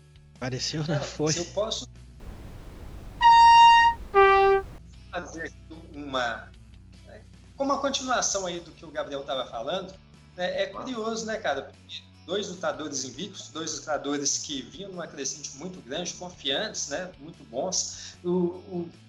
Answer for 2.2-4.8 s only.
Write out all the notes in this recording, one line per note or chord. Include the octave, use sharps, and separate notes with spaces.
A#5
G4